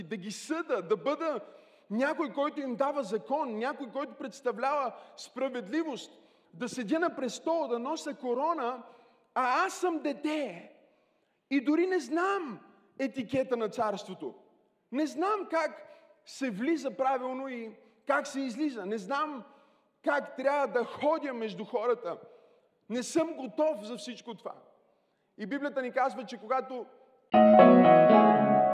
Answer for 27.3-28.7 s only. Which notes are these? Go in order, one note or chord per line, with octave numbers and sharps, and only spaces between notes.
A2 D#5 F#5
F#5
F#3 B3 C#5 E5
E3 D#5 F#5
A3 E4 G#4
C#2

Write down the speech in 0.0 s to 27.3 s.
да ги съда, да бъда някой, който им дава закон, някой, който представлява справедливост, да седя на престола, да нося корона, а аз съм дете. И дори не знам етикета на царството. Не знам как се влиза правилно и как се излиза. Не знам как трябва да ходя между хората. Не съм готов за всичко това. И Библията ни казва, че когато